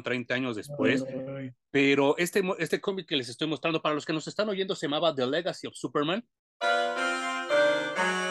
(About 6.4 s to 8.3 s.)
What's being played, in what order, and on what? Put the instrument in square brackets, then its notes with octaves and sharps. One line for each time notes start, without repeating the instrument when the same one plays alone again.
[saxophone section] F3 B3 F4 B4 D5 F5
C4 F4
C3 D#3 D4 C5 D5
F#3 G#3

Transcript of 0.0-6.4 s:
30 años después, pero este, este cómic que les estoy mostrando, para los que nos están oyendo, se llamaba The Legacy of Superman.